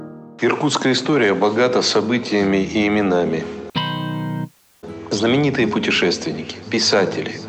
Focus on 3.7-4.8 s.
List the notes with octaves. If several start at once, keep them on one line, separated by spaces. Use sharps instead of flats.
B1 D#3 D#4 C5 B5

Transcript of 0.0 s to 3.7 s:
Иркутская история богата событиями и именами.